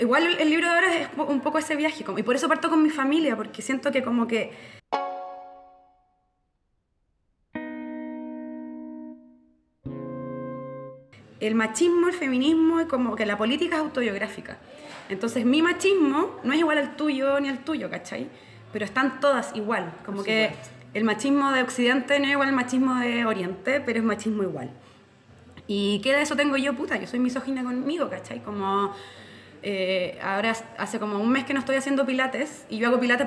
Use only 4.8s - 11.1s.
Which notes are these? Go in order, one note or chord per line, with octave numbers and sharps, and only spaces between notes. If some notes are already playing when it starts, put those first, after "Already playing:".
C#4 F#4
B3 D#4
E2 C#3 C5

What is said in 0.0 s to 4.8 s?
Igual el, libro de ahora es un poco ese viaje. como- y por eso parto con mi familia, porque siento que como que